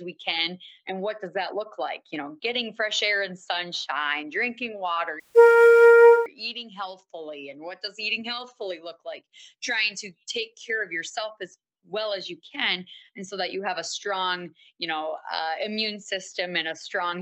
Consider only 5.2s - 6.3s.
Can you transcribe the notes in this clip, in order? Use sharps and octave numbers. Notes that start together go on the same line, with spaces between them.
A#4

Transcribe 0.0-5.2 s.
we can. And what does that look like? You know, getting fresh air and sunshine, drinking water,